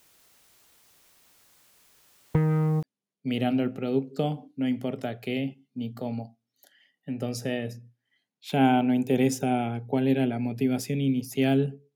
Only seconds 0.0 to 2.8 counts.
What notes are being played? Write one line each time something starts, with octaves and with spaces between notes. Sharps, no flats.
D#3